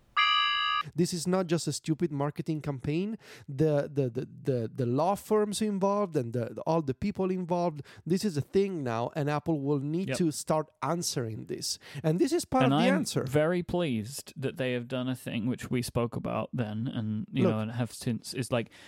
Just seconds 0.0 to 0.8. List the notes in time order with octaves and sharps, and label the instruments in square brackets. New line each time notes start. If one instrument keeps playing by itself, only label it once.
[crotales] D6 D#6 G#6 C7 D7 F#7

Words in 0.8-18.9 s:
This is not just a stupid marketing campaign. The the the the, the law firms involved and the, all the people involved this is a thing now and apple will need yep. to start answering this. And this is part and of the I'm answer. very pleased that they have done a thing which we spoke about then and you Look, know and have since is like